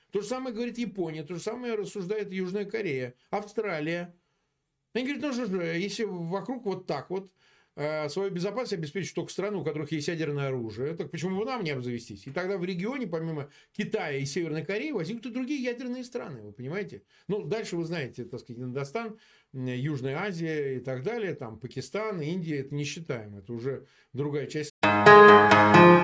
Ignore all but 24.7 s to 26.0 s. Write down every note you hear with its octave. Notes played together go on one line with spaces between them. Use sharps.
G#2
G#3
G#2
G#2
F3